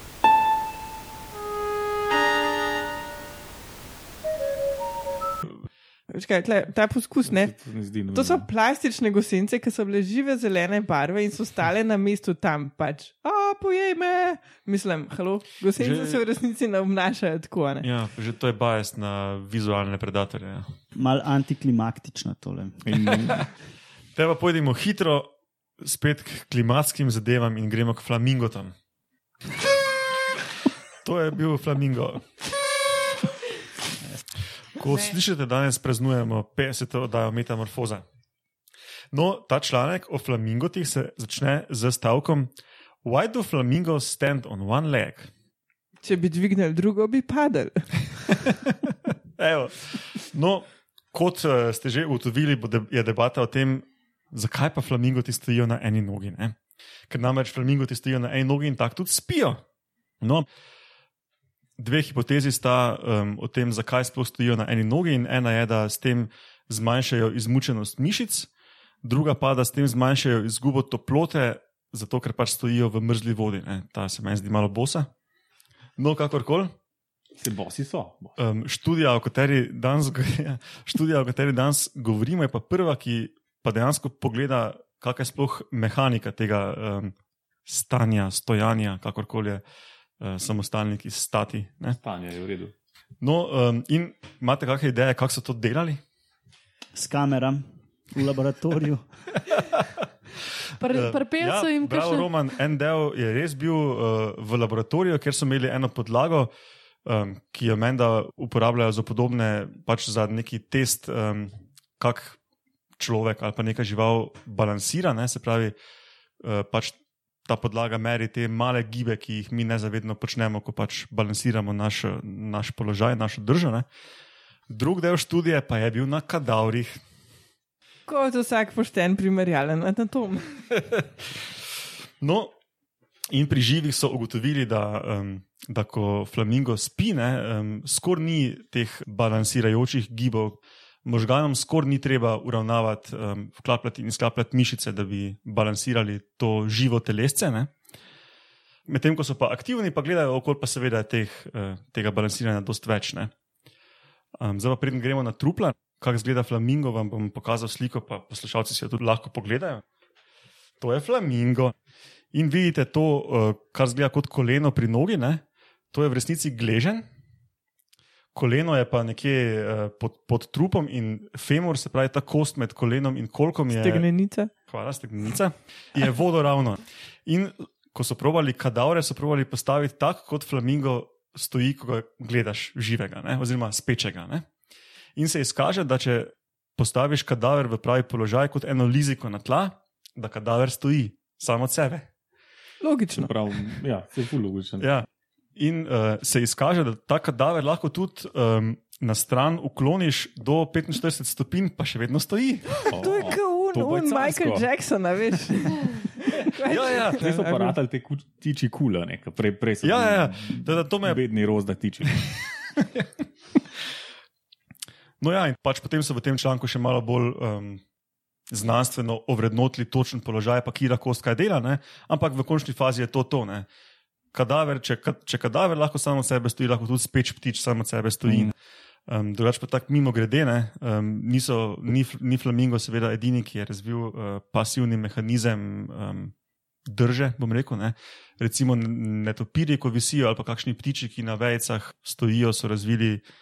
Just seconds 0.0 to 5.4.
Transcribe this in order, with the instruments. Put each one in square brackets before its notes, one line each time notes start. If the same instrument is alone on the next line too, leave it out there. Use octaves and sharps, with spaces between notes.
[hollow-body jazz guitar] A5
[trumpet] G#4
[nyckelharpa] D4 A#5
[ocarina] D#5
C#5
C#5
A#5
C#5
E6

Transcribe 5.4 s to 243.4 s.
uh, Čakaj, tle, ta poskus, ne? To so plastične gosence, ki so bile žive zelene barve in so stale na mestu tam, pač, a pojej me. Mislim, halo, gosence Že- se v resnici ne obnašajo tako, ne? ja, že to je bajes na vizualne predatorje. Ja. Mal antiklimaktično tole. In, Te pa pojdimo hitro spet k klimatskim zadevam in gremo k flamingotam. To je bil flamingo. Ko Ne. slišite, danes praznujemo 50. oddajo Metamorfoza. No, ta članek o flamingotih se začne z stavkom: Why do flamingos stand on one leg? Če bi dvignili drugo, bi padel. No, kot eh, ste že ugotovili, je debata o tem, zakaj pa flamingoti stojijo na eni nogi. Ne? Ker namreč flamingoti stojijo na eni nogi in tako tudi spijo. No, dve hipotezi sta um, o tem, zakaj sploh stojijo na eni nogi, in ena je, da s tem zmanjšajo izmučenost mišic, druga pa, da s tem zmanjšajo izgubo toplote, zato ker pač stojijo v mrzli vodi. Ne? Ta se meni zdi malo bosa. No, kakorkoli. se bosi so. Um, študija, o kateri danes, študija, o kateri danes govorimo, je pa prva, ki pa dejansko pogleda, kakšna je sploh mehanika tega um, stanja, stojanja, kakorkoli je uh, samostalnik iz stati. Ne? Stanje je v redu. No, um, in imate kakšne ideje, kako so to delali? S kameram v laboratoriju. Eh, pr pelcu jim bravo, kaže. Roman, en del je res bil uh, v laboratoriju, kjer so imeli eno podlago, um, ki jo menda uporabljajo za podobne, pač za neki test, um, kak človek ali pa neka žival balansira. Ne? Se pravi, uh, pač ta podlaga meri te male gibe, ki jih mi nezavedno počnemo, ko pač balansiramo naš, naš položaj, našo držo. Ne? Drug del študije pa je bil na kadavrih. Kot vsak pošten primerjalen anatom. No, in pri živih so ugotovili, da, um, da ko flamingo spine, um, skoraj ni teh balansirajočih gibov. Možganom skoraj ni treba uravnavati, um, vklapljati in sklapljati mišice, da bi balansirali to živo telesce. Ne? Medtem ko so pa aktivni, pa gledajo okolje, pa seveda teh, uh, tega balansiranja dost več. Ne? Um, zdaj pa preden gremo na trupla, kako izgleda flamingo, vam bom pokazal sliko, pa poslušalci si jo tudi lahko pogledajo. To je flamingo. In vidite to, uh, kar zgleda kot koleno pri nogi, ne? to je v resnici gležen. Koleno je pa nekje uh, pod, pod trupom in femur, se pravi ta kost med kolenom in kolkom, je, Tegnenica. hvala, stegnica, je vodoravno. In ko so probali kadavre, so probali postaviti tako, kot flamingo stoji, ko ga gledaš živega, ne? oziroma spečega. Ne? In se izkaže, da če postaviš kadaver v pravi položaj kot eno liziko na tla, da kadaver stoji samo od sebe. Logično. Prav, ja, se je logičen. Ja. In uh, se izkaže, da ta kadaver lahko tudi um, na stran ukloniš do 45 stopinj, pa še vedno stoji. O, To je kot to bo un, un Michael. Jackson, a veš. Ja, ja. Zdaj so pa ratali te tiči kula, nekaj. prej, prej so Ja, ja, ja. Da, da, to me je Bedni rozda tiči. No, ja, in pač potem so v tem članku še malo bolj um, znanstveno ovrednotili točen položaj, pa kira kost kaj dela, ne? ampak v končni fazi je to to. Ne? Kadaver, če, če kadaver lahko samo sebe stoji, lahko tudi speč ptič samo sebe stoji. Mm. Um, drugač pa tako mimo grede, ne, um, niso, ni, ni flamingo seveda edini, ki je razvil uh, pasivni mehanizem um, drže, bom rekel. Ne. Recimo netopirji, ko visijo, ali pa kakšni ptiči, ki na vejcah stojijo, so razvili